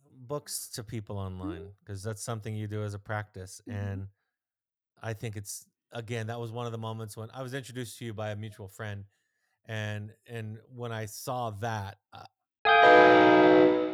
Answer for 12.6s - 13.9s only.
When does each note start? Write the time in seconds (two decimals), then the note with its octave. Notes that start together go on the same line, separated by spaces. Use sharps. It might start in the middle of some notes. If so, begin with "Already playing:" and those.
12.65 A4 F5 G5 G#5 D#6 G6
12.83 D#4 F#4 B4 D#5